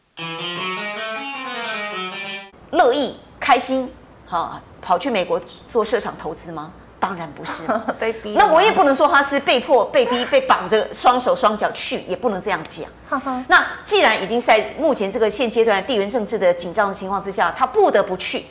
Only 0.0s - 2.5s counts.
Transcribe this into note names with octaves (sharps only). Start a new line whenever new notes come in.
E3
F3
F#3
G#3
A3
C#4
C4
B3
A#3
A3
G#3
F#3
G3
G3